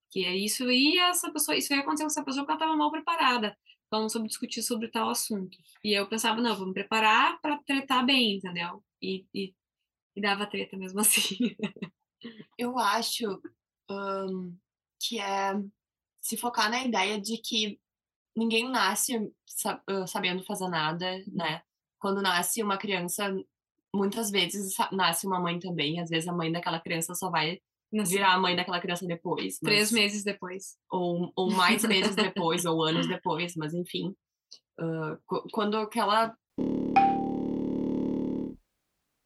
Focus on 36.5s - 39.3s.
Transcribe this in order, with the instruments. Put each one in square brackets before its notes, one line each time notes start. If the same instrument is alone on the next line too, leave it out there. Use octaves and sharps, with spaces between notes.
[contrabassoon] D1
[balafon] G5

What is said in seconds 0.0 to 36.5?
Que é isso, e essa pessoa, isso ia acontecer com essa pessoa porque ela estava mal preparada falando sobre discutir sobre tal assunto. E eu pensava, não, me preparar para tretar bem, entendeu? E, e, e, dava treta mesmo assim. eu acho um, que é se focar na ideia de que ninguém nasce sabendo fazer nada, né? Quando nasce uma criança, muitas vezes nasce uma mãe também, às vezes a mãe daquela criança só vai virar a mãe daquela criança depois. Mas... Três meses depois. Ou, ou mais meses depois, ou anos depois, mas enfim. Uh, quando aquela